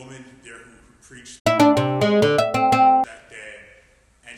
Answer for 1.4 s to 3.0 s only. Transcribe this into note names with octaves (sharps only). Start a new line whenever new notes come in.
E4
D4
C3
G#3
D3
E5
C4
C4